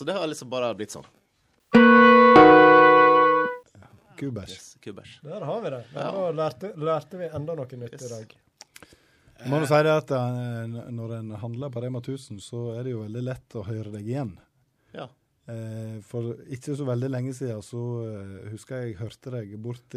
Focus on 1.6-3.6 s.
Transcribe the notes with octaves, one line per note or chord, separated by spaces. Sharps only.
A#3 B4 C#6
D#3 F#4